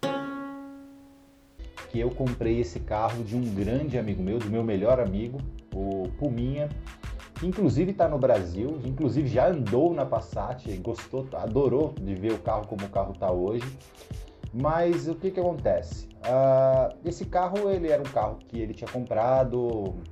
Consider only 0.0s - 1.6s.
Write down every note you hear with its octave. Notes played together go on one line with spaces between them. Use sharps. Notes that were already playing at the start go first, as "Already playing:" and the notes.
C#4